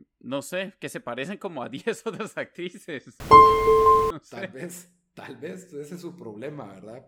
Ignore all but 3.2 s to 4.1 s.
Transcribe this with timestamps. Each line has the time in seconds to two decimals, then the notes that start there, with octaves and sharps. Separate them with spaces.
3.31 A4 C6
3.50 A4
3.67 A4
3.86 C6